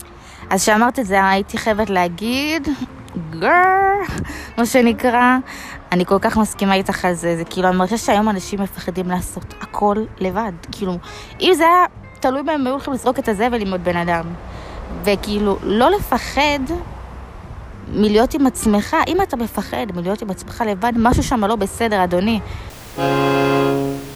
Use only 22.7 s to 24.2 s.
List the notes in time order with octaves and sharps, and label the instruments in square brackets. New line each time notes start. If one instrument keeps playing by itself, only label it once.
[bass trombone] C#3 [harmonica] F4 G#4 C5